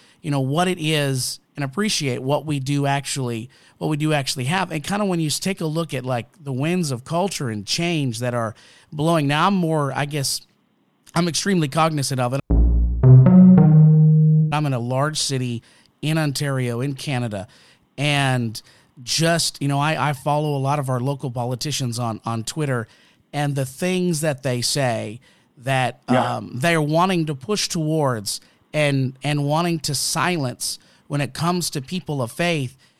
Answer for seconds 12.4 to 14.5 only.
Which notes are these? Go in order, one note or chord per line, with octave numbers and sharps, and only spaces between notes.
A#1
C3
F#3
D#3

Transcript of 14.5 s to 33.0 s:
I'm in a large city in Ontario, in Canada, and just you know, I, I follow a lot of our local politicians on on Twitter, and the things that they say that Yeah. um, they're wanting to push towards and and wanting to silence when it comes to people of faith.